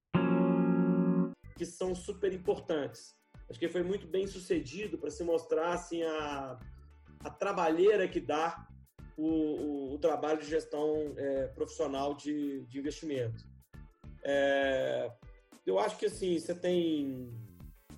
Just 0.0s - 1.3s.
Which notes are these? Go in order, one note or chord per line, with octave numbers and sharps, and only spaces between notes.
F3 F#3 A#3 C#4